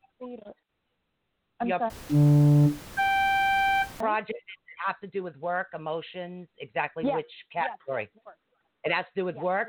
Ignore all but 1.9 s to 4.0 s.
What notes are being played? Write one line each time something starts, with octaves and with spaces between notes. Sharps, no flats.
D3
G5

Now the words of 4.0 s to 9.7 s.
project have to do with work, emotions, exactly Yes, which category? Yes. It has to do with Yes, work?